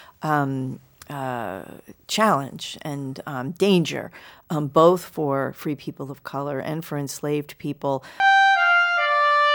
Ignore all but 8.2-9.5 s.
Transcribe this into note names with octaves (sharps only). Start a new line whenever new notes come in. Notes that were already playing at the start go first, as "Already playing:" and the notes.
Already playing: G5
F5
D5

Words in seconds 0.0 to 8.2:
um, uh, challenge and um, danger, um, both for free people of color and for enslaved people